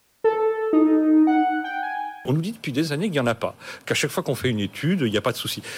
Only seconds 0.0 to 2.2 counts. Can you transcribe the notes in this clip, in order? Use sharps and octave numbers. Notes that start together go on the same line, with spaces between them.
A4
D#4
F#5
G5
G#5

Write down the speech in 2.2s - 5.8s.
On nous dit depuis des années qu'il n'y en a pas. Qu'à chaque fois qu'on fait une étude, il n'y a pas de souci.